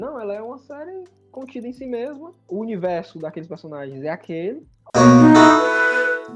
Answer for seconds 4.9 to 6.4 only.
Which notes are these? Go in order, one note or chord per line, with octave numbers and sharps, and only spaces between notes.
B2 A#3 C#5
D#4
E4 F#4 A4
B4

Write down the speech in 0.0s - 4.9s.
Não, ela é uma série contida em si mesma. O universo daqueles personagens é aquele.